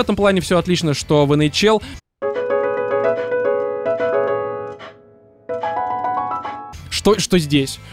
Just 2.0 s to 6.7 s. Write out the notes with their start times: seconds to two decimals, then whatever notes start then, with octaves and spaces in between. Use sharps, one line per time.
2.22 G#4 C#5
2.36 B4
2.50 G#4 C#5
2.63 B4
2.77 B4
2.91 G#4 C#5
3.04 B4 E5
3.17 B4
3.31 B4
3.45 G#4 C#5
3.86 B4 E5
4.00 B4 E5
4.13 G#4 C#5
4.27 G#4 C#5
5.49 B4 E5
5.63 E5 G#5
5.76 F#5 B5
5.90 F#5 B5
6.04 F#5 B5
6.17 G#5 C#6
6.31 B5 E6
6.45 G#5 C#6